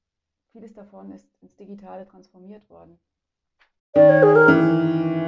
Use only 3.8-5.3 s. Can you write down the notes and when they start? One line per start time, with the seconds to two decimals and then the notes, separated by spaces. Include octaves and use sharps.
3.95 D#3 D5
4.09 C#5
4.22 G#4
4.35 A#4
4.48 E3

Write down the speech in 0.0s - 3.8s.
vieles davon ist ins Digitale transformiert worden.